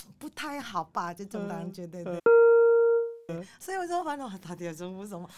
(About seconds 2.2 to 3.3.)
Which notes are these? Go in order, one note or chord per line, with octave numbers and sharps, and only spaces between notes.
A#4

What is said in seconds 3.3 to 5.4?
嗯。所以我说，反正到底要称呼什么？